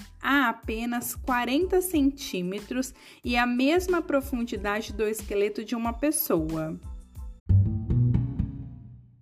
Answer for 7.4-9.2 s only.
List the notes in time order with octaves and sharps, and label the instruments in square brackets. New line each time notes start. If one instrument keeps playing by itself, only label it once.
[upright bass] G2
A2
B2
C#3
C#3